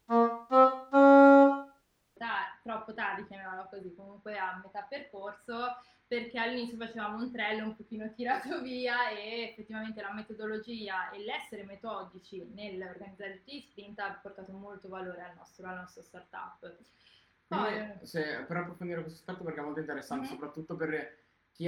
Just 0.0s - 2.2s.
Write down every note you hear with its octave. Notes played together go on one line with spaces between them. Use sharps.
A#3
C4
C#4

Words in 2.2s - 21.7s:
tar- troppo tardi, chiamiamola così, comunque a metà percorso perché all'inizio facevamo un trello un pochino tirato via e effettivamente la metodologia e l'essere metodici nell'organizzare tutti gli sprint ha portato molto valore al nostro, alla nostra startup. Poi, se, per approfondire questo aspetto perché è molto interessante, mm-hmm. soprattutto per chi